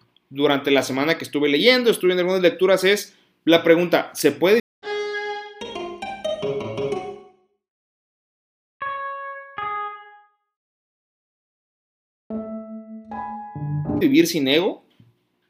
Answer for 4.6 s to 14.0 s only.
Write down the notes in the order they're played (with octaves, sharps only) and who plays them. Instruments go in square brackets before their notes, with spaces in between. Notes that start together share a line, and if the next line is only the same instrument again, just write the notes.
[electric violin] G#4 G#5
[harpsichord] A#4
F4
G5
D#5
C#3
A2
C#3
F#4
[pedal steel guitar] C#5
G#4
[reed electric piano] A3 [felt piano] E5
[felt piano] G#5 B5
[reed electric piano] G2 D3
[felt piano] A#1 G#3 [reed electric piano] E2 D4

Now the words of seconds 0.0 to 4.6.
durante la semana que estuve leyendo, estuve en algunas lecturas, es la pregunta, ¿se puede